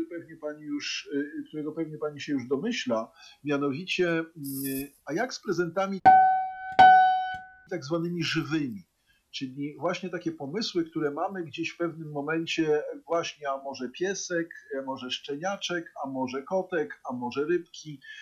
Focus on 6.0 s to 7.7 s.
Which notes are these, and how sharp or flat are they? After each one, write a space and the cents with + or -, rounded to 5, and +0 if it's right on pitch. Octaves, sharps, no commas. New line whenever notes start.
F#5 +30
F#5 +15